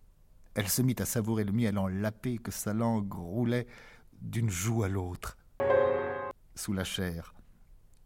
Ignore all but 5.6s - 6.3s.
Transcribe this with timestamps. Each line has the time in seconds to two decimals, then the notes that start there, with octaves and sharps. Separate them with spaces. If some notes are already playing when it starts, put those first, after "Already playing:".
Already playing: F#1 E2 B2 G#4 C#5
5.70 C5